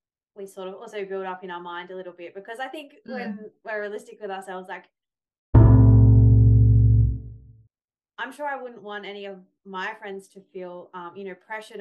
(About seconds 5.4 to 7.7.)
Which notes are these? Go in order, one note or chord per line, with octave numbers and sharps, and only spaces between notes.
B1 A2 C3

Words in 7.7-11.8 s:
I'm sure I wouldn't want any of my friends to feel, um, you know, pressured